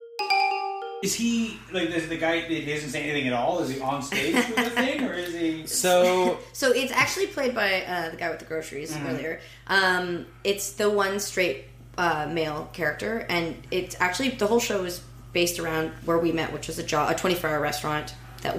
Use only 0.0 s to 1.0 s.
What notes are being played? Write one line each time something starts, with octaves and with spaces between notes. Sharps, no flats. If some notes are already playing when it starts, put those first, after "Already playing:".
Already playing: A#4
G4 G#5
G5
G#5
G4
A#4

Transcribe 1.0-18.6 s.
Is he like the, the guy? That doesn't say anything at all. Is he on stage with the thing, or is he? So So it's actually played by uh, the guy with the groceries Mm-hmm. earlier. Um, it's the one straight uh, male character, and it's actually the whole show is based around where we met, which was a job, a twenty four hour restaurant that